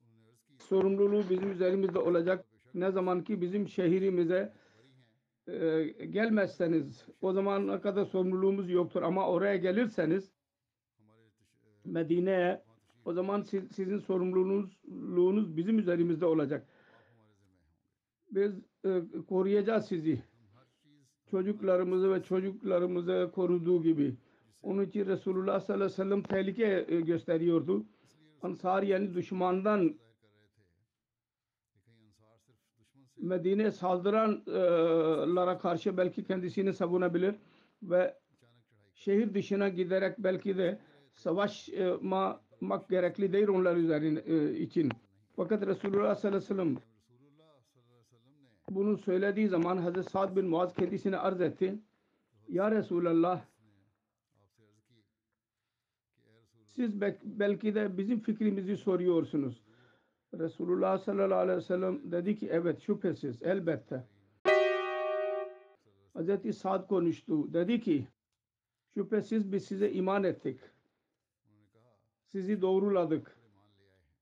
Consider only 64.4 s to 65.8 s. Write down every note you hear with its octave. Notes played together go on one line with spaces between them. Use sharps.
F#4 G4 D#5 B6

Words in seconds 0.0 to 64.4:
sorumluluğu bizim üzerimizde olacak. Ne zaman ki bizim şehrimize e, gelmezseniz o zamana kadar sorumluluğumuz yoktur ama oraya gelirseniz Medine'ye o zaman siz, sizin sorumluluğunuz bizim üzerimizde olacak. Biz e, koruyacağız sizi. Çocuklarımızı ve çocuklarımızı koruduğu gibi. Onun için Resulullah sallallahu aleyhi ve sellem tehlike e, gösteriyordu. Ansar yani düşmandan Medine saldıranlara karşı belki kendisini savunabilir ve şehir dışına giderek belki de savaşmak gerekli değil onlar üzerine için. Fakat Resulullah sallallahu aleyhi ve sellem bunu söylediği zaman Hazreti Sa'd bin Muaz kendisine arz etti. Ya Resulallah siz belki de bizim fikrimizi soruyorsunuz. Resulullah sallallahu aleyhi ve sellem dedi ki evet şüphesiz elbette.